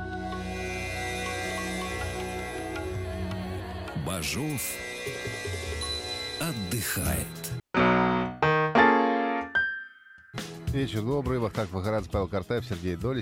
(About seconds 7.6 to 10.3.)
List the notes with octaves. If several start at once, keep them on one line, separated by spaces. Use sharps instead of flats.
B1 B2 F#3
D#3
A#3 C#4 F4 G#4 A4 A6
G6